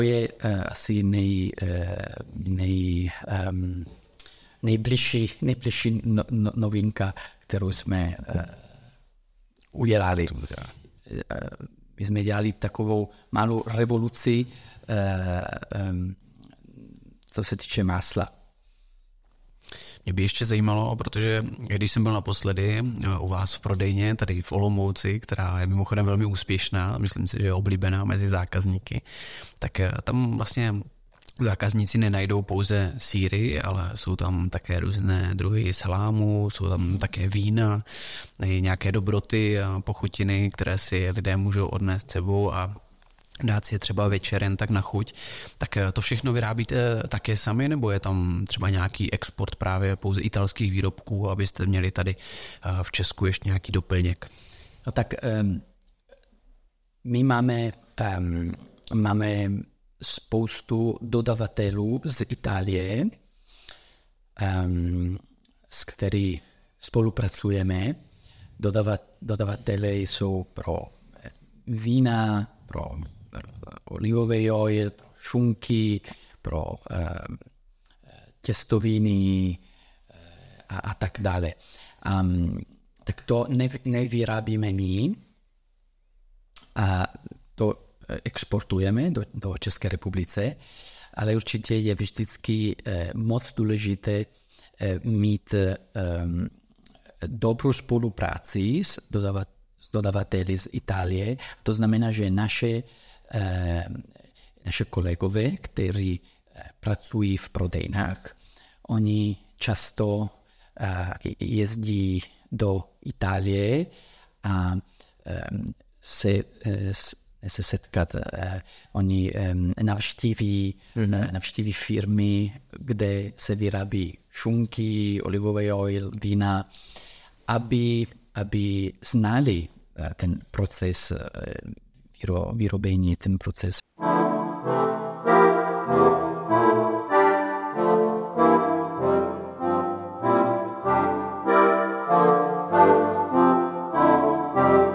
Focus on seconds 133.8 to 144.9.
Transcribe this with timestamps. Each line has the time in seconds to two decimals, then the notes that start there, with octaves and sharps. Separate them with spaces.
134.00 E2 D3 F3 A3 E4
134.63 C3 E3 A3 C4
135.25 F3 A#3 E4 G4 A#4
135.86 E2 C3 E3 A#3
136.49 A#2 A3 E4
137.10 G3 D4 G4 D5
137.72 D3 F3 A3
138.35 G2 E3 A#3 E4
138.96 F2 C3 G3 C4
139.59 G2 F3 C4
140.20 A#2 G3 C4 E4
140.83 F2 C3 G3 D4 G4
141.45 G3 C4 E4 A#4 D5
142.07 D3 F3 A#3
142.69 G2 F3 A3 D4
143.30 C3 F3 C4
143.93 F2 D3 A3 E4
144.54 F2 C3 G3 C4 G4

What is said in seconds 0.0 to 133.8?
je uh, asi nej, uh, nej, um, nejbližší, nejbližší no, no, novinka, kterou jsme uh, udělali. Uh, my jsme dělali takovou malou revoluci, eh, co se týče másla. Mě by ještě zajímalo, protože když jsem byl naposledy eh, u vás v prodejně, tady v Olomouci, která je mimochodem velmi úspěšná, myslím si, že je oblíbená mezi zákazníky, tak eh, tam vlastně Zákazníci nenajdou pouze síry, ale jsou tam také různé druhy salámu, jsou tam také vína, nějaké dobroty a pochutiny, které si lidé můžou odnést sebou a dát si je třeba večer jen tak na chuť. Tak to všechno vyrábíte také sami, nebo je tam třeba nějaký export právě pouze italských výrobků, abyste měli tady v Česku ještě nějaký doplněk? No tak um, my máme, um, máme spoustu dodavatelů z Itálie, um, s který spolupracujeme dodavat, dodavatele jsou pro vína, pro olivový oil, pro šunky, pro těstoviny a, a tak dále. Um, tak to ne, nevyrábíme my, a to exportujeme do, do České republice, ale určitě je vždycky eh, moc důležité eh, mít eh, dobrou spolupráci s, dodavat, s dodavateli z Itálie. To znamená, že naše, naše kolegové, kteří pracují v prodejnách, oni často jezdí do Itálie a se, se setkat. Eh, oni navštíví, mm-hmm. navštíví firmy, kde se vyrábí šunky, olivový oil, vína, aby, aby znali ten proces vyrobení, ten proces